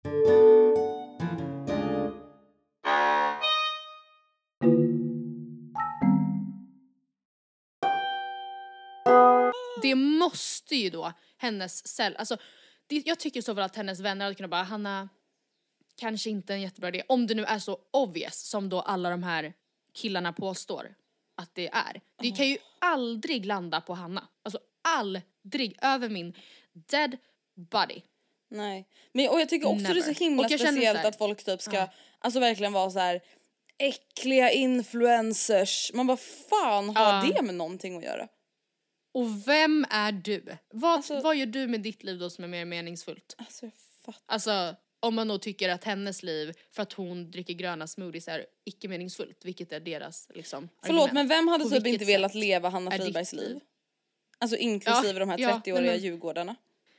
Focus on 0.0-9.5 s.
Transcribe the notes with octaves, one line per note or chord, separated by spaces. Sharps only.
D3
B3 D4 D#4 F#4 A4
F#5
E3 F3 A#3
C#3
D2 C#3 G#3 D4 F4 D#5
D2
D#5
D3 D#3 A#3 E4 F4 B4
G#5 A5 E6 A#6
D#3 G3 B3 C4
G5
B3 G#4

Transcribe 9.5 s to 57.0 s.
det måste ju då hennes cell, alltså det, jag tycker så väl att hennes vänner hade kunnat bara Hanna, kanske inte en jättebra idé. Om det nu är så obvious som då alla de här killarna påstår att det är. Det kan ju aldrig landa på Hanna. Alltså aldrig över min dead body. Nej. Men, och jag tycker också Never. det är så himla speciellt så här- att folk typ ska, alltså verkligen vara så här äckliga influencers. Man bara fan har Ja. det med någonting att göra? Och vem är du? Vad, Alltså- vad gör du med ditt liv då som är mer meningsfullt? Alltså jag fattar. Alltså om man då tycker att hennes liv för att hon dricker gröna smoothies är icke meningsfullt, vilket är deras liksom Förlåt argument. men vem hade På typ inte velat leva Hanna Fribergs liv? Alltså inklusive Ja, de här ja, 30-åriga nej, men- djurgårdarna.